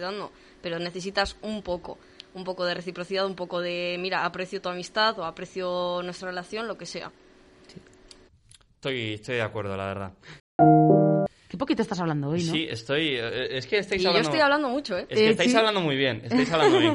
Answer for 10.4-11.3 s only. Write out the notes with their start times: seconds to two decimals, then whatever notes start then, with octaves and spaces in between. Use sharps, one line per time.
10.59 D#3 F5
10.90 G3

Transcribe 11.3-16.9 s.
Qué poquito estás hablando hoy, ¿no? Sí, estoy. eh, Es que estáis Y yo hablando. estoy hablando mucho, ¿eh? Es que Eh, estáis sí. hablando muy bien. Estáis hablando bien.